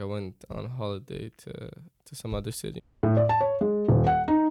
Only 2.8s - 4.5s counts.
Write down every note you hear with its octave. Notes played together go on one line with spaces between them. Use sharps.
A2
D5
A5
C#5
G#3
D#1
F#5
D#4